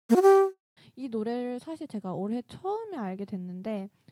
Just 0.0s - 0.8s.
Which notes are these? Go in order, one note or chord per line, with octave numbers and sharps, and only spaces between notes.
A#3
F#4
G4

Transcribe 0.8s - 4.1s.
이 노래를 사실 제가 올해 처음에 알게 됐는데